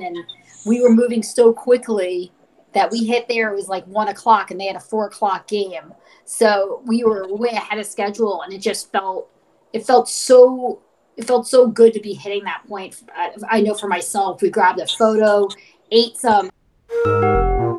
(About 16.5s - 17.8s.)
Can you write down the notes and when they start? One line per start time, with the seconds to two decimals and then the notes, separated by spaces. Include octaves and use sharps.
16.91 A#4
17.05 G#2 E6
17.22 G4 F#5
17.35 F1
17.59 A#2 F4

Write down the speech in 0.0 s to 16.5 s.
And we were moving so quickly that we hit there. It was like one o'clock, and they had a four o'clock game. So we were way ahead of schedule, and it just felt it felt so it felt so good to be hitting that point. I, I know for myself, we grabbed a photo, ate some.